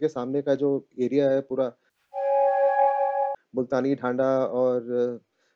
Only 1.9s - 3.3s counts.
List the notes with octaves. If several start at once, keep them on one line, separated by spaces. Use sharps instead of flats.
C#5 G5 G#5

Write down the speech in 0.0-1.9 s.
के सामने का जो एरिया है पूरा